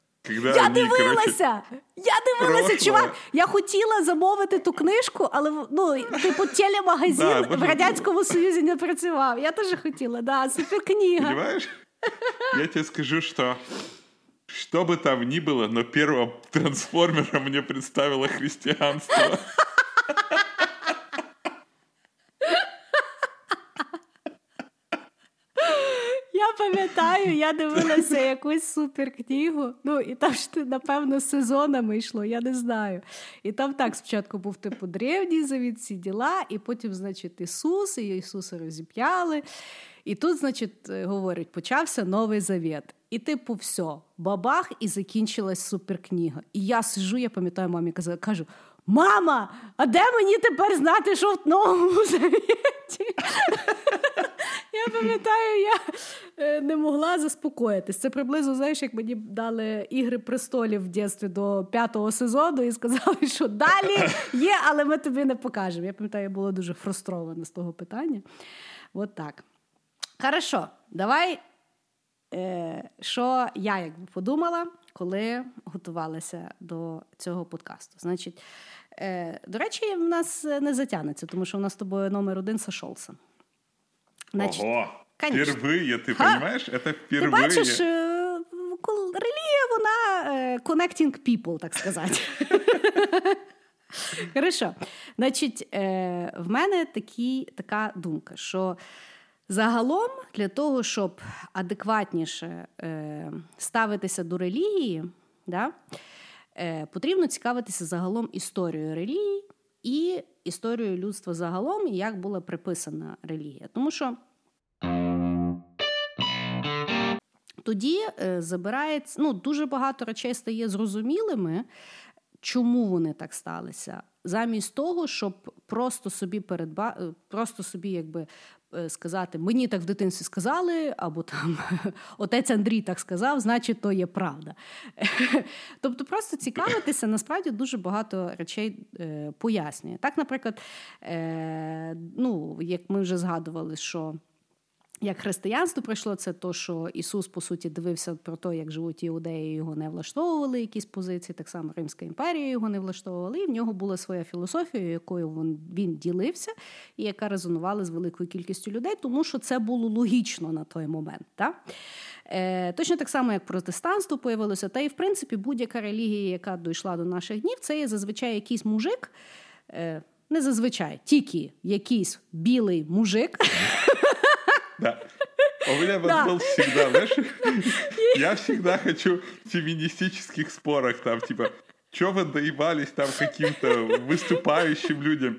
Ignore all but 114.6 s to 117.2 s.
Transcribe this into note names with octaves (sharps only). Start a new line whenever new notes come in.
F2
D5
B1 B5
D3
G3 A#3